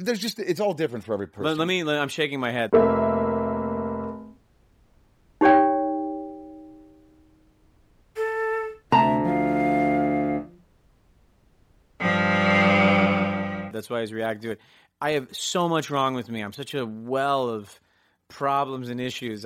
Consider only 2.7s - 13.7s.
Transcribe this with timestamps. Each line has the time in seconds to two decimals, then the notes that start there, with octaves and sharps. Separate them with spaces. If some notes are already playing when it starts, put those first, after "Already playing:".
2.73 F1 A#3 E5
5.41 D#4 G4 C#5 D5 G5
8.16 A4
8.92 D2 C3 A3 E5 A5 A#5
9.25 F3 F5
12.01 G2 F3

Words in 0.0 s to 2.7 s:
There's just it's all different for every person. Let, let me. Let, I'm shaking my head.